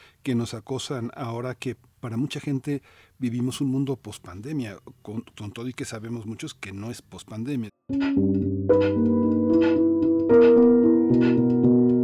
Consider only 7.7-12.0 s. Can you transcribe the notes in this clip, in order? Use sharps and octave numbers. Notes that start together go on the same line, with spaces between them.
C#4
G2
G2
D#4 B4
A#3
D#4
E4
E4
E4
B3 A#4
B3
E4
B2
B2
B2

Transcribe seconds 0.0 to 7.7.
que nos acosan ahora que para mucha gente vivimos un mundo pospandemia, con, con todo y que sabemos muchos que no es pospandemia,